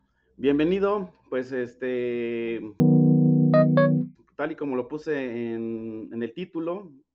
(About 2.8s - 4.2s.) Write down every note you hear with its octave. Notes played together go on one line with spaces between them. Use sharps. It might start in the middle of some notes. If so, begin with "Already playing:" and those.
Already playing: D#3 F#3 B3
D#5
C#5